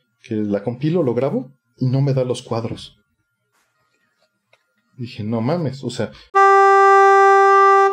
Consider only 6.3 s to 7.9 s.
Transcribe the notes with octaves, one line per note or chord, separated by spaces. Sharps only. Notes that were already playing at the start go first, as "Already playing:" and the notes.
G4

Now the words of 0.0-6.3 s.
la compilo, lo grabo y no me da los cuadros. Dije, no mames, o sea,